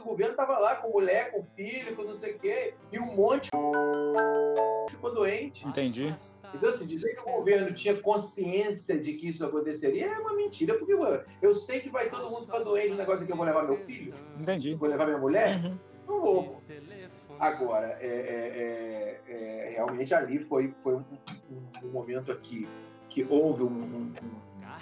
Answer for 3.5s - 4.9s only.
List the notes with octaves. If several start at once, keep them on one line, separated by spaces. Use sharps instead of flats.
D3 F#5
B5 F#6
A4
E5 A5 E6 G6
A4
C#5 E5 A5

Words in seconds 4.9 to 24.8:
ficou doente. Entendi. Então, assim, dizer que o governo tinha consciência de que isso aconteceria é uma mentira, porque mano, eu sei que vai todo mundo ficar doente no negócio que eu vou levar meu filho. Entendi. Vou levar minha mulher. Uhum não vou. Agora, é, é, é, é, realmente ali foi, foi um, um, um, momento aqui que houve um,